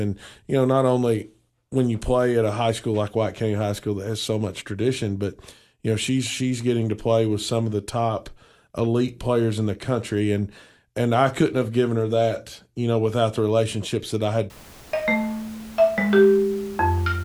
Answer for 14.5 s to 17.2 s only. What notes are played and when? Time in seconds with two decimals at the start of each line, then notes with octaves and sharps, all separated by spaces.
14.93 D#5
15.08 A3
15.78 E5
15.98 G#3
16.13 G4
16.79 F2
17.06 F6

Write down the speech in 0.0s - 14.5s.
And you know, not only when you play at a high school like White County High School that has so much tradition, but you know, she's she's getting to play with some of the top elite players in the country, and and I couldn't have given her that, you know, without the relationships that I had